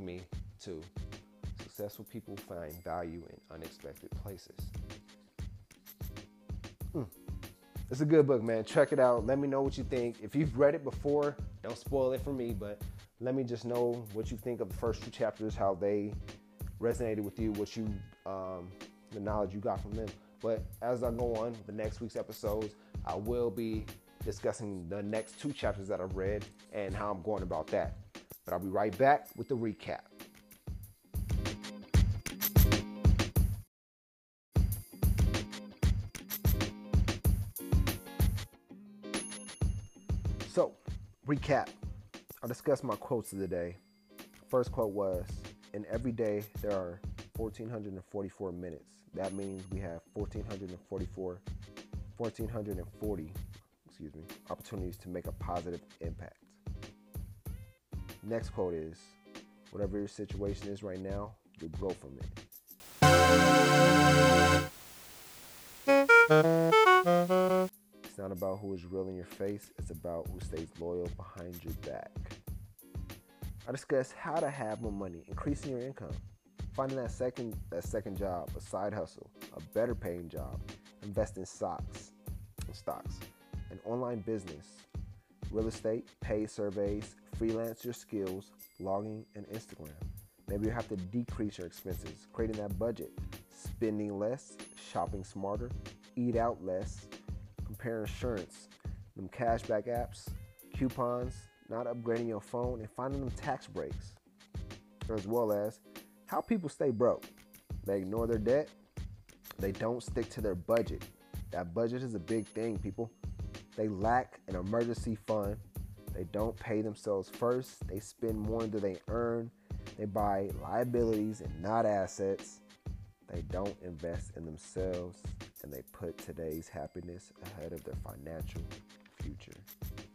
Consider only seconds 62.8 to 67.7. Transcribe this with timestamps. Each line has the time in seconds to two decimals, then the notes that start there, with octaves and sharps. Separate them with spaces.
63.02 F2 D3 C5 F#5 E6 G6
65.88 C#4
66.09 A#4
66.30 D#3
66.43 E3
66.72 A4
66.86 F#4
67.06 F3
67.29 F#3
67.49 F#3